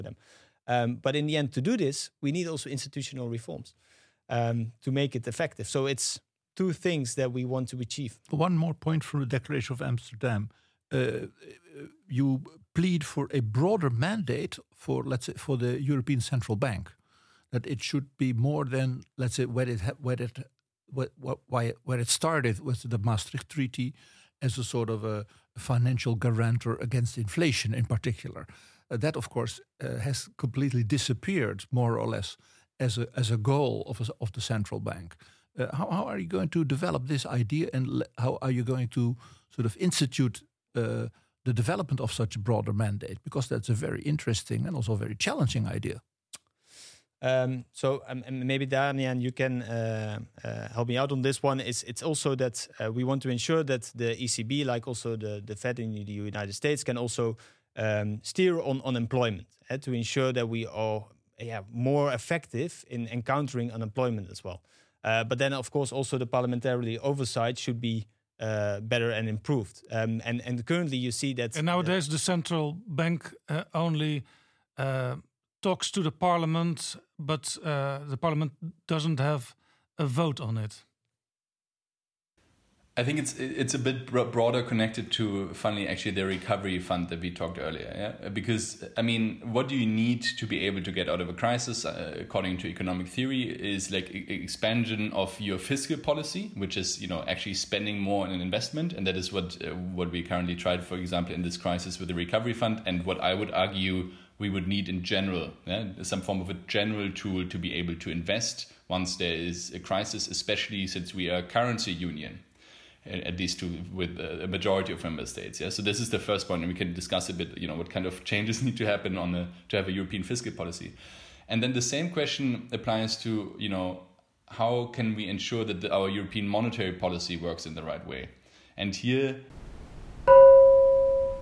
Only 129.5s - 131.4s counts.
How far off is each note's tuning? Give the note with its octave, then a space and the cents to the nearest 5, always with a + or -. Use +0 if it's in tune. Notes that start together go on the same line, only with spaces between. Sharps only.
C#5 -45 B5 +0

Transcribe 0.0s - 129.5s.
them. Um, but in the end, to do this, we need also institutional reforms um, to make it effective. So it's two things that we want to achieve. One more point from the Declaration of Amsterdam. Uh, you plead for a broader mandate for, let's say, for the European Central Bank, that it should be more than, let's say, where it where it where, where it started with the Maastricht Treaty as a sort of a financial guarantor against inflation, in particular. Uh, that, of course, uh, has completely disappeared, more or less, as a as a goal of a, of the central bank. Uh, how, how are you going to develop this idea, and how are you going to sort of institute uh, the development of such a broader mandate? Because that's a very interesting and also very challenging idea. Um, so um, maybe Damian, you can uh, uh, help me out on this one. It's it's also that uh, we want to ensure that the ECB, like also the the Fed in the United States, can also um, steer on unemployment eh, to ensure that we are yeah more effective in encountering unemployment as well. Uh, but then, of course, also the parliamentary oversight should be uh, better and improved. Um, and and currently you see that. And nowadays the central bank uh, only uh, talks to the parliament, but uh, the parliament doesn't have a vote on it. I think it's it's a bit broader connected to finally actually the recovery fund that we talked earlier. Yeah, because I mean, what do you need to be able to get out of a crisis? Uh, according to economic theory, is like expansion of your fiscal policy, which is you know actually spending more on an investment, and that is what uh, what we currently tried, for example, in this crisis with the recovery fund, and what I would argue we would need in general, yeah? some form of a general tool to be able to invest once there is a crisis, especially since we are a currency union at least to with a majority of member states. Yeah, so this is the first point, and we can discuss a bit. You know, what kind of changes need to happen on the to have a European fiscal policy, and then the same question applies to you know how can we ensure that the, our European monetary policy works in the right way. And here